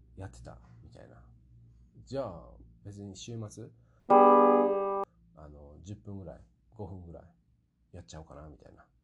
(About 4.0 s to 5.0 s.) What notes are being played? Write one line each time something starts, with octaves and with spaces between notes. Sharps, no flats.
G3 B3 D4 G#4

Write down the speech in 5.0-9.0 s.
あの、10分ぐらい、5分ぐらい やっちゃおうかな、みたいな